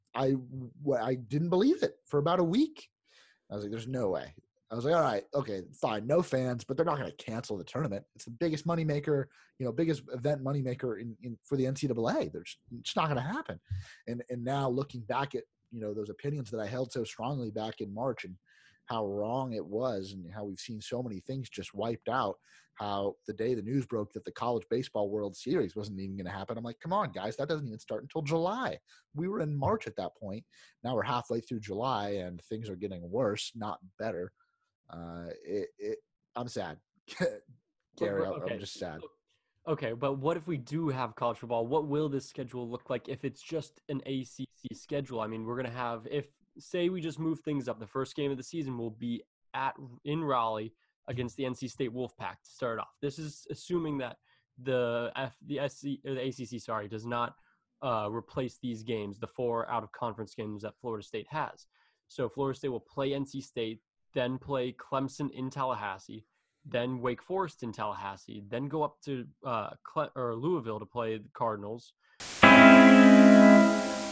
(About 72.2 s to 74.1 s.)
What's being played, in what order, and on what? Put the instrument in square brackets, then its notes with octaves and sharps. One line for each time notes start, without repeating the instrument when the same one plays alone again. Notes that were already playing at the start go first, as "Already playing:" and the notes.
[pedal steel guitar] G#3 C4 C#4 E4